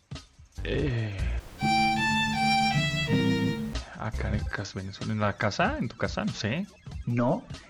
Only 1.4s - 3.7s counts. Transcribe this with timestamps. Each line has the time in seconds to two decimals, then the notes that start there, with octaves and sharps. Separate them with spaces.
1.61 F2 D3 A3 E4 G5
1.98 G2 D3 A3 A5
2.35 D2 D3 A3 G5
2.73 D2 D3 F3 A#3 E5
3.09 A2 E3 G3 C4 E4 A#4
3.47 D3 A3